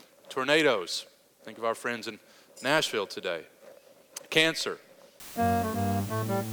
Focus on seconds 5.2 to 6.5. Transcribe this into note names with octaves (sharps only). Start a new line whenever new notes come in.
F#2 A#3
A3
G2 A#3
A2 A3
G3